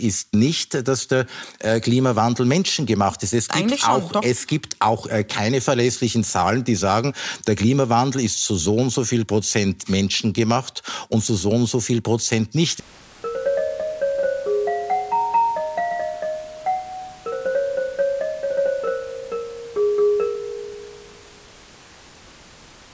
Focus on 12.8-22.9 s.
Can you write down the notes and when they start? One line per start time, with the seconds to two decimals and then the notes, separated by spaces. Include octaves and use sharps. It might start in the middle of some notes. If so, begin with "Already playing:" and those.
13.24 A#4
13.35 C5
13.46 C#5
13.57 D#5
13.80 D#5
14.01 C#5
14.18 C#5
14.23 C5
14.46 G#4
14.67 F5
14.90 F#5
15.12 A#5
15.34 A#5
15.56 D#5
15.77 F5
15.91 F5
16.00 D#5
16.22 D#5
16.66 F#5
17.26 A#4
17.32 C5
17.45 C5
17.55 C#5
17.77 C5
17.99 C#5
18.21 D#5
18.43 C#5
18.50 C5
18.57 C#5
18.66 C5
18.83 A#4
18.87 C5
19.32 A#4
19.76 G#4
19.98 G#4
20.20 A#4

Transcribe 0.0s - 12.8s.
ist nicht, dass der äh, Klimawandel menschengemacht ist. Es gibt schon, auch, es gibt auch äh, keine verlässlichen Zahlen, die sagen, der Klimawandel ist zu so und so viel Prozent menschengemacht und zu so und so viel Prozent nicht.